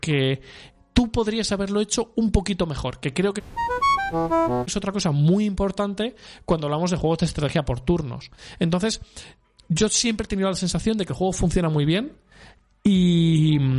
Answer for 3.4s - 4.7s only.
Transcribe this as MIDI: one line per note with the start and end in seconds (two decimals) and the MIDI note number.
3.57 3.66 82
3.69 3.77 71
3.82 3.95 85
3.98 4.09 79
4.12 4.26 52
4.30 4.46 64
4.46 4.61 47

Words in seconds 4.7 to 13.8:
es otra cosa muy importante cuando hablamos de juegos de estrategia por turnos. Entonces, yo siempre he tenido la sensación de que el juego funciona muy bien y,